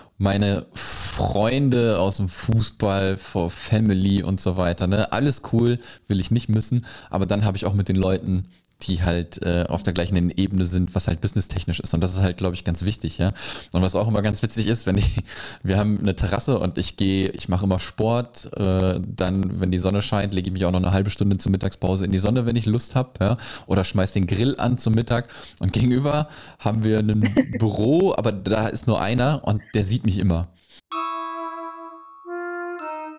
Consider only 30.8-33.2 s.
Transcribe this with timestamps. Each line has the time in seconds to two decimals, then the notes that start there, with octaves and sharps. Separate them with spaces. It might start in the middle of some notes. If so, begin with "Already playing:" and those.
30.92 E4 C#6 D#6 E6
32.25 F4
32.79 D#4 E6